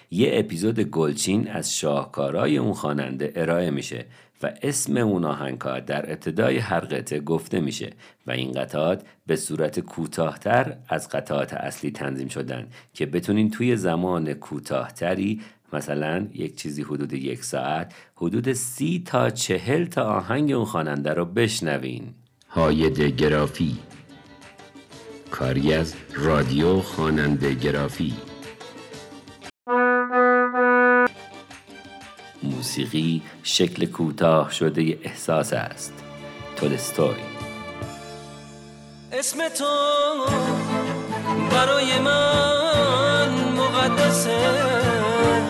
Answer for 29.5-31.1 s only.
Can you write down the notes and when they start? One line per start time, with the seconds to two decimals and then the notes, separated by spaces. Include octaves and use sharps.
29.68 B3
30.11 B3
30.54 B3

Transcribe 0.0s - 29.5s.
یه اپیزود گلچین از شاهکارای اون خواننده ارائه میشه. و اسم اون آهنگها در ابتدای هر قطعه گفته میشه و این قطعات به صورت کوتاهتر از قطعات اصلی تنظیم شدن که بتونین توی زمان کوتاهتری مثلا یک چیزی حدود یک ساعت حدود سی تا چهل تا آهنگ اون خواننده رو بشنوین. هاید گرافی کاری از رادیو خواننده گرافی.